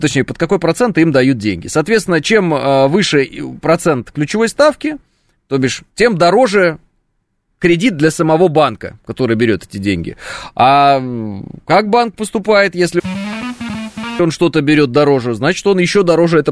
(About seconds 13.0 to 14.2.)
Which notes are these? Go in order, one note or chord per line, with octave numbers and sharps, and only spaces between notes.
F#3
G3
G#3
A3
B3
A#3
G#3
A3
A3
A#3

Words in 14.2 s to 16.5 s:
он что-то берет дороже? Значит, он еще дороже это